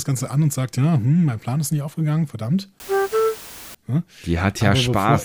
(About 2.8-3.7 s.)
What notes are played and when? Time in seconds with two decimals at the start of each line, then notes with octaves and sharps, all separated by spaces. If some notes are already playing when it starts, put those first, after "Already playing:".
2.89 G4
3.12 A4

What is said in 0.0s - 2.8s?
Ganze an und sagt, ja, hm, mein Plan ist nicht aufgegangen, verdammt.